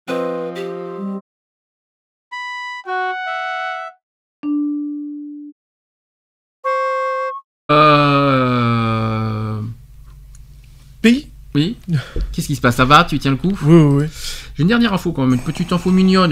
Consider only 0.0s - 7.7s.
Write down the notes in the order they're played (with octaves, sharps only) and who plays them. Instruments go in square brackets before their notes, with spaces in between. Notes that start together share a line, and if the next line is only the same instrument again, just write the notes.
[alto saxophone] F3 [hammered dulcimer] C4 D#5 [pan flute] B4
[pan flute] G4
[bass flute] G3
[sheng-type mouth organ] B5
[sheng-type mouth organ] F#4 [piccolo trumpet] F#5
[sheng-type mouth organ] E5
[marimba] D4
[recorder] C5 [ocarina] C#6